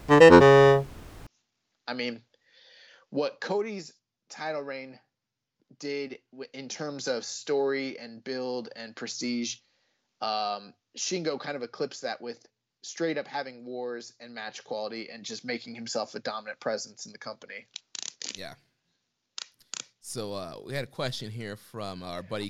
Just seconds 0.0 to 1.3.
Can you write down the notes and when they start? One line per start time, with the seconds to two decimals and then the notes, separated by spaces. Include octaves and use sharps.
0.10 D3
0.20 E3
0.30 F2
0.40 C#3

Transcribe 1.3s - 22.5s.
I mean, what Cody's title reign did in terms of story and build and prestige, um, Shingo kind of eclipsed that with straight up having wars and match quality and just making himself a dominant presence in the company. Yeah. So uh, we had a question here from our buddy.